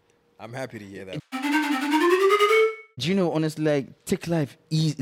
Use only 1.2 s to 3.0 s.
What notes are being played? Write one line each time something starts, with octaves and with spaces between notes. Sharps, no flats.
C4
D4
D#4
D4
C4
D4
D#4
F4
F#4
G4
G#4
G#4
A4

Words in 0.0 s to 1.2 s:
I'm happy to hear that.